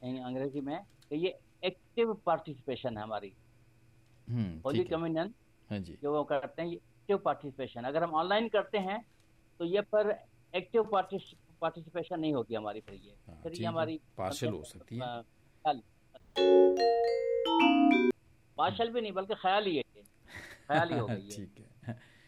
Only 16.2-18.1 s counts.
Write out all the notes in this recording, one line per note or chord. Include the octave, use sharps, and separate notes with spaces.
C#4 F#4 A4 A#4 C#5 G#5
A#4 F5
A#4 C5
E4 A5 A#5
B3 C#4 D#4 F5
B3 F#4 G4